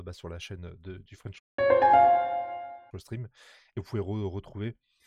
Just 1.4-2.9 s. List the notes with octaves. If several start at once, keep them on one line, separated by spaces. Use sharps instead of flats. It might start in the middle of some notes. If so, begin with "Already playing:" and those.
C#5
C5
G#5
F5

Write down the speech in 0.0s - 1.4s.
euh, bah, sur la chaîne de- du French